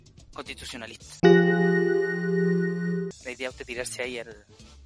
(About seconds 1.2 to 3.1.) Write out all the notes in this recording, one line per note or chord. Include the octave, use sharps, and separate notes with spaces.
F3 F4 G4 G#4 F#6 A#6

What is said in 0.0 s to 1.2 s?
Constitucionalista.